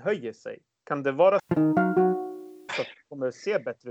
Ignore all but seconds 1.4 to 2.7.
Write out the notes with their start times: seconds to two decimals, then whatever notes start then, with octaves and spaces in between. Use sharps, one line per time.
1.51 F3
1.56 D#3 D#4
1.77 F#3 F5
1.97 F#3 F#4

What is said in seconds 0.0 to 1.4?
höjer sig? Kan det vara